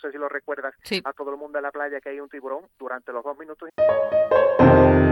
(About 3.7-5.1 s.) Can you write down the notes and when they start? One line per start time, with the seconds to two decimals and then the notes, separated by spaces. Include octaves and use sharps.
3.78 D#5
3.89 C#5
4.12 D#5
4.31 C5
4.36 C#5
4.59 F2 C3 D#3 C5